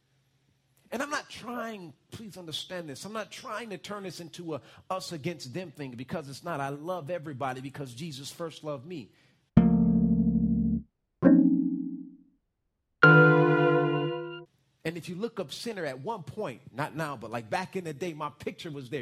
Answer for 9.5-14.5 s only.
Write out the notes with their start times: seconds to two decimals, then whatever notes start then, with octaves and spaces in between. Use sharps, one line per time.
9.57 C#2 F3 A3 A#3
11.23 F3 F#3 A#3 C4 C#4 D#4
13.03 D3 D#3 F4 B4 F6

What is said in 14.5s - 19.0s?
And if you look up sinner at one point, not now, but like back in the day, my picture was there.